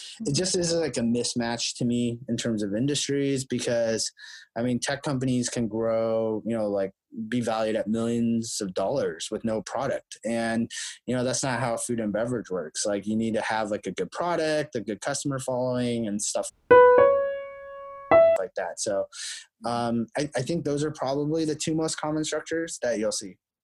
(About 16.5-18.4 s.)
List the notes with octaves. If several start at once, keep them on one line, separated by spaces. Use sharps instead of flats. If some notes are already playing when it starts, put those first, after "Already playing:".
B4
C#5
E5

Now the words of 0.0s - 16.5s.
It just is like a mismatch to me in terms of industries because, I mean, tech companies can grow, you know, like be valued at millions of dollars with no product. And you know that's not how food and beverage works. Like you need to have like a good product a good customer following and stuff